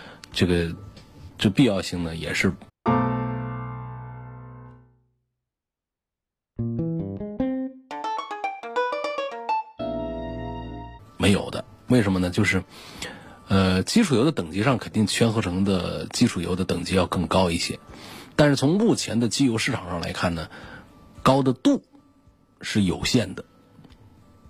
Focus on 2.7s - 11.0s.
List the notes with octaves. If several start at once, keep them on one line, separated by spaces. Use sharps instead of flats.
B1 A3 C5 F5 A#5 D6
A#2
E3
G2
G#3
C4
D3
A4
C#6
G#4
G5
A#3
B4
D5
D5
C#5
A#3
A5
A#1 E2 A#2 D4 E5 F5 A#5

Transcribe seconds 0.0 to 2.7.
这个这必要性呢也是。